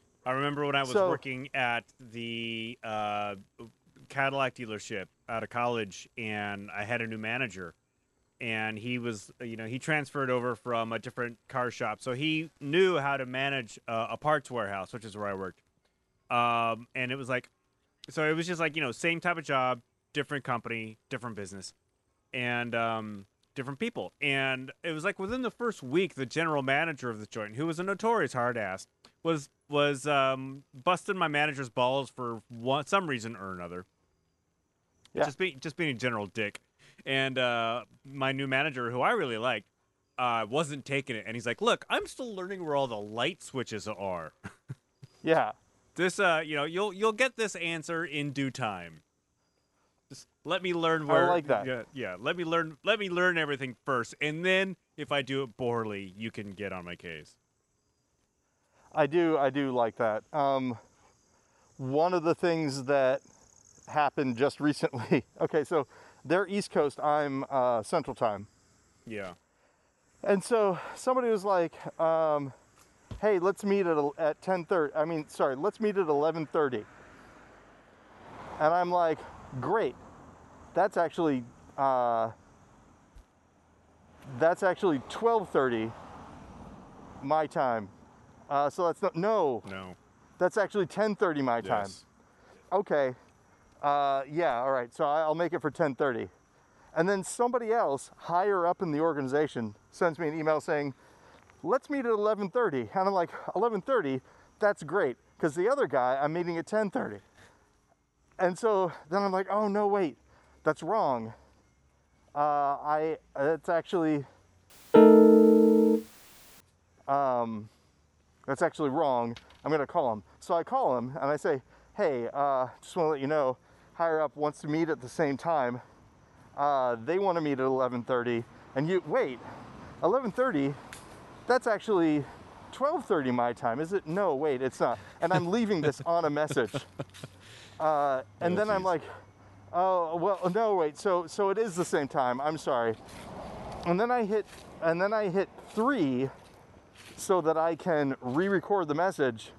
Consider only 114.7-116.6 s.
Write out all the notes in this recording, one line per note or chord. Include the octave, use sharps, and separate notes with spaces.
A3 D#4 A4 A#4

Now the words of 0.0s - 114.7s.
I remember when I was So- working at the uh, Cadillac dealership out of college, and I had a new manager, and he was, you know, he transferred over from a different car shop, so he knew how to manage uh, a parts warehouse, which is where I worked. Um, and it was like, so it was just like, you know, same type of job, different company, different business, and um, different people. And it was like within the first week, the general manager of the joint, who was a notorious hard ass, was was um, busting my manager's balls for one, some reason or another. Yeah. Just being just being a general dick. And uh, my new manager, who I really liked, uh, wasn't taking it. And he's like, "Look, I'm still learning where all the light switches are. yeah this, uh, you know, you'll you'll get this answer in due time. Just let me learn where. I like that. Yeah, yeah. Let me learn. Let me learn everything first, and then if I do it poorly, you can get on my case. I do, I do like that. Um, one of the things that happened just recently. Okay, so they're East Coast. I'm uh, Central Time, Yeah. and so somebody was like, um, "Hey, let's meet at at 10:30. I mean, sorry, let's meet at 11:30." And I'm like, "Great. That's actually uh, that's actually 12:30 my time." Uh, so that's not no. No. That's actually 10:30 my time. Yes. Okay. Uh, yeah. All right. So I'll make it for 10:30. And then somebody else higher up in the organization sends me an email saying, "Let's meet at 11:30." And I'm like, "11:30? That's great." Because the other guy, I'm meeting at 10:30. And so then I'm like, "Oh no, wait, that's wrong." Uh, I it's actually